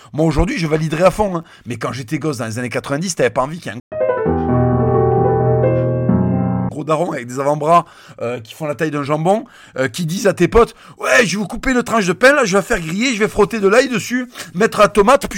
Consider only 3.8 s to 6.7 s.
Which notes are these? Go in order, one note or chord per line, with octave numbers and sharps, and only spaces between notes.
D#5
C5
B4
A4
E2 G4
B2
F#4
G4
F#1
A4
G4
A3 F#4
G4
E2
B4
A4
B2
A4
E3 C5
A3
F#2
C4